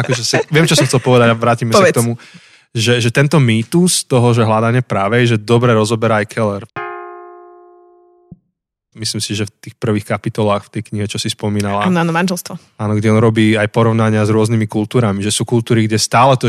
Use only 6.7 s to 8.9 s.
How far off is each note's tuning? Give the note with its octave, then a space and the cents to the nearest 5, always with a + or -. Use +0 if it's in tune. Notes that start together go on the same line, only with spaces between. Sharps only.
F4 +25 G#4 +0 G5 +0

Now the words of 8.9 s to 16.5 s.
Myslím si, že v tých prvých kapitolách v tej knihe, čo si spomínala. Áno, áno, manželstvo. Áno, kde on robí aj porovnania s rôznymi kultúrami, že sú kultúry, kde stále to